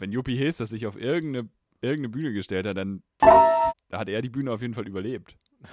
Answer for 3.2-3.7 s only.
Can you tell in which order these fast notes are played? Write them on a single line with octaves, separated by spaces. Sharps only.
A5 E5 A#5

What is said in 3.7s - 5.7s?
hat er die Bühne auf jeden Fall überlebt.